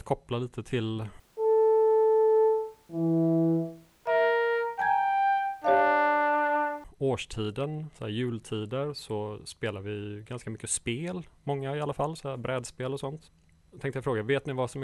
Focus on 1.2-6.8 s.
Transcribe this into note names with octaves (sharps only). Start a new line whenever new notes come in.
A4
E3
A#4 E5
G5 G#5 A#5 G#6
D4 G4 C#5 F5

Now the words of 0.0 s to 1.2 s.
att koppla lite till